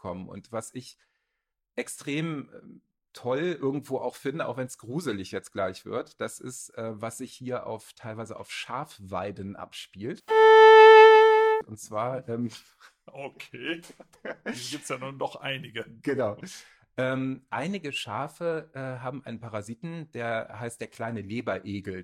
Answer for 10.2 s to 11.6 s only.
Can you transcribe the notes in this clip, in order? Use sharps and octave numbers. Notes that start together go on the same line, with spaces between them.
A4